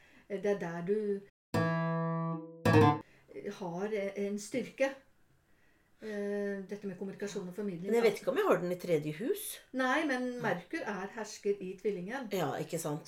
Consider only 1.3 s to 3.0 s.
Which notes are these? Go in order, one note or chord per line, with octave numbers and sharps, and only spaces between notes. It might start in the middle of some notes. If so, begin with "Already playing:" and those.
E3
E3
D#3
D3